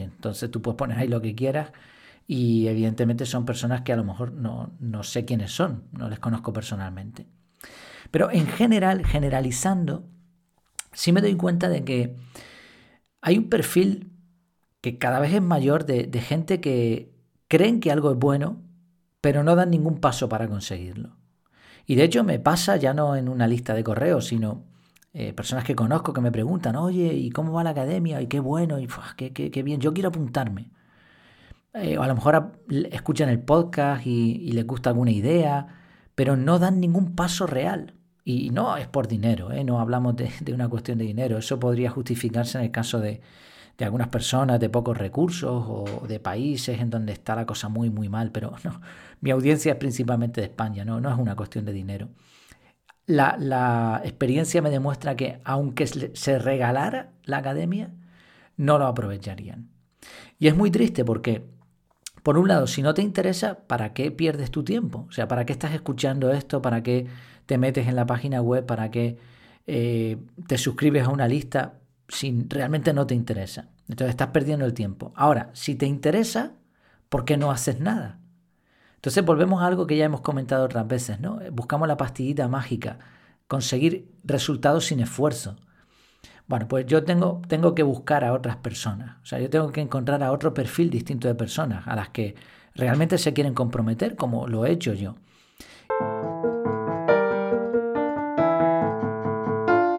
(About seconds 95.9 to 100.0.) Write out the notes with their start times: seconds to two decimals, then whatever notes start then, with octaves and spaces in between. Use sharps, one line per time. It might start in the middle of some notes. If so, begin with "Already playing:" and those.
Already playing: A4 C5
96.00 A2
96.22 E3
96.43 A#3
96.65 A2
96.87 E3
97.08 G3 A#4 D5
97.31 G3
97.51 A#3
97.73 A#3
97.95 D4
98.16 D4
98.38 E3 E4
98.60 E3
98.82 A2
99.03 A2
99.25 A2
99.47 A2
99.67 D4 F4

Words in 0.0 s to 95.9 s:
Entonces tú puedes poner ahí lo que quieras y evidentemente son personas que a lo mejor no, no sé quiénes son, no les conozco personalmente. Pero en general, generalizando, sí me doy cuenta de que hay un perfil que cada vez es mayor de, de gente que creen que algo es bueno pero no dan ningún paso para conseguirlo. Y de hecho me pasa ya no en una lista de correos, sino eh, personas que conozco que me preguntan, oye, ¿y cómo va la academia? Y qué bueno, y qué, qué, bien, yo quiero apuntarme. Eh, o a lo mejor escuchan el podcast y, les gusta alguna idea, pero no dan ningún paso real. Y no es por dinero, ¿eh? no hablamos de, de una cuestión de dinero. Eso podría justificarse en el caso de, de algunas personas de pocos recursos o de países en donde está la cosa muy, muy mal, pero no, mi audiencia es principalmente de España, no, no es una cuestión de dinero. La, la experiencia me demuestra que aunque se regalara la academia, no lo aprovecharían. Y es muy triste porque, por un lado, si no te interesa, ¿para qué pierdes tu tiempo? O sea, ¿para qué estás escuchando esto? ¿Para qué te metes en la página web? ¿Para qué eh, te suscribes a una lista? si realmente no te interesa. Entonces estás perdiendo el tiempo. Ahora, si te interesa, ¿por qué no haces nada? Entonces volvemos a algo que ya hemos comentado otras veces, ¿no? Buscamos la pastillita mágica, conseguir resultados sin esfuerzo. Bueno, pues yo tengo, tengo que buscar a otras personas. O sea, yo tengo que encontrar a otro perfil distinto de personas, a las que realmente se quieren comprometer, como lo he hecho yo.